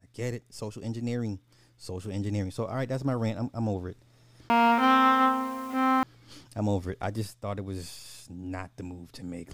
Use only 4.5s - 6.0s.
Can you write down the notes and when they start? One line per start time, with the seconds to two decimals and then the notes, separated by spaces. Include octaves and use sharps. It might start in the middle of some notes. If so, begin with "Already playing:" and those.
Already playing: A#3
4.80 C4
5.73 C4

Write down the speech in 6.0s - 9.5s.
I'm over it. I just thought it was not the move to make.